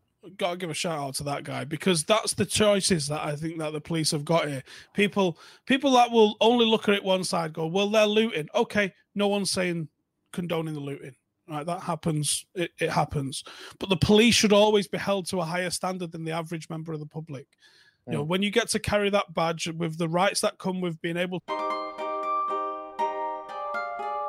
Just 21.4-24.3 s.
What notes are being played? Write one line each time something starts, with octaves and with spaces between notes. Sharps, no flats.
D#4 G4 C5 C6
D6
C6
D#4 G4 C5 D6
D6
D#4 G4 C5
D#4 G4 C5 A#5
G#4 D5 G5
F5
G#4 D5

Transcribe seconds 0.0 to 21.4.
gotta give a shout out to that guy because that's the choices that I think that the police have got here. People, people that will only look at it one side, go, well, they're looting. Okay, no one's saying condoning the looting. Right, that happens. It, it happens. But the police should always be held to a higher standard than the average member of the public. You know, mm. when you get to carry that badge with the rights that come with being able